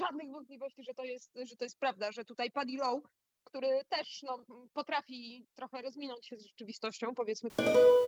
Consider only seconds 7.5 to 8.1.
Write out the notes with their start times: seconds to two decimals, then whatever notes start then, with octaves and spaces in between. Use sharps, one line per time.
7.58 D4
7.66 D#5
7.74 B4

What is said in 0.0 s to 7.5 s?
żadnych wątpliwości, że to jest, że to jest prawda, że tutaj Paddy Lowe, który też no, potrafi trochę rozminąć się z rzeczywistością, powiedzmy